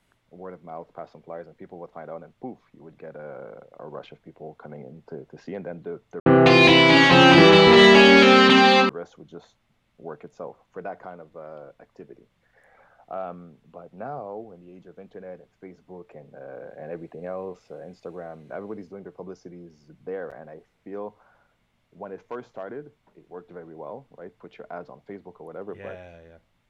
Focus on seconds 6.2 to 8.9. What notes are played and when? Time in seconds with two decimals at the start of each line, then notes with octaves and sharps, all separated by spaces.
6.26 C3 E3
6.47 F4
6.68 E4
6.89 C#4
7.10 C#3 F3 C4
7.31 E4
7.38 E3 G3
7.52 E4
7.67 G3 A#3
7.73 E4
7.94 C#4
8.22 C4
8.50 C4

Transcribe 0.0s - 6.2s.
word of mouth, pass some flyers, and people would find out, and poof, you would get a, a rush of people coming in to, to see, and then the, the